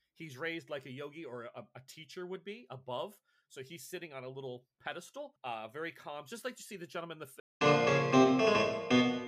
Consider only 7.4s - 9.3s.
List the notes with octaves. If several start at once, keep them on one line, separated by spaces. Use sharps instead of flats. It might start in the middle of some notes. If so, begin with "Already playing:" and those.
A#2 D3 F3 D4
C#3 C#4
C3 C4
A3
G#3
A2 A3
B2 B3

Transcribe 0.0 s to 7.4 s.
he's raised like a yogi or a, a teacher would be above so he's sitting on a little pedestal uh very calm just like you see the gentleman in the,